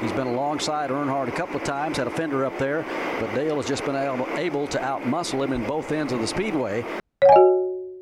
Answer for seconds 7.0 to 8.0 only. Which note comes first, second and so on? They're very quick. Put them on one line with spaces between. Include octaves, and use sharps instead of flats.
C#5 F#5 G#5 D#5 F#4